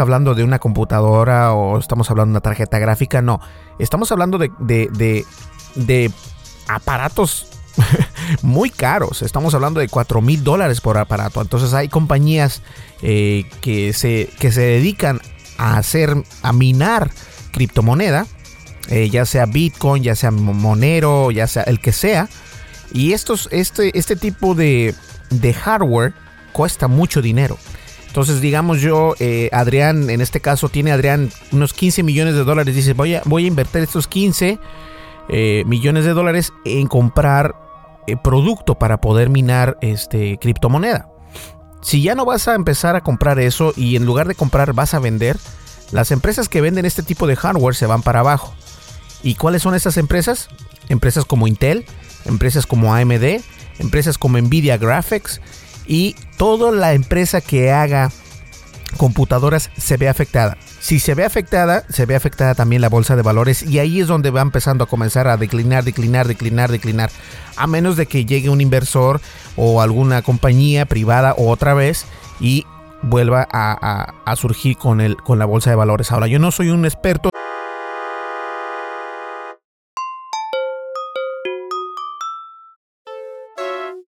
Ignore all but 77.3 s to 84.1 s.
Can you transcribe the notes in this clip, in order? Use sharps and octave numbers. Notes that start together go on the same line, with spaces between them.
F4 G4 G#4 B4 D#5
C6
A5
C5
D#6
C5
F#4
D#6
D6
E6
A4 C5
D4 F4 F#4 C#5 E5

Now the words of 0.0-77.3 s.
hablando de una computadora o estamos hablando de una tarjeta gráfica, no. Estamos hablando de, de, aparatos muy caros. Estamos hablando de 4 mil dólares por aparato. Entonces hay compañías eh, que, se, que se dedican a hacer, a minar criptomoneda, eh, ya sea Bitcoin, ya sea Monero, ya sea el que sea. Y estos, este, este tipo de, de hardware cuesta mucho dinero. Entonces, digamos yo, eh, Adrián, en este caso tiene Adrián unos 15 millones de dólares. Dice, voy a, voy a invertir estos 15 eh, millones de dólares en comprar producto para poder minar este, criptomoneda. Si ya no vas a empezar a comprar eso y en lugar de comprar vas a vender, las empresas que venden este tipo de hardware se van para abajo. ¿Y cuáles son esas empresas? Empresas como Intel, empresas como AMD, empresas como Nvidia Graphics, y toda la empresa que haga computadoras se ve afectada. Si se ve afectada, se ve afectada también la bolsa de valores y ahí es donde va empezando a comenzar a declinar, declinar, declinar, declinar. A menos de que llegue un inversor o alguna compañía privada otra vez y vuelva a, surgir con, el, con la bolsa de valores. Ahora, yo no soy un experto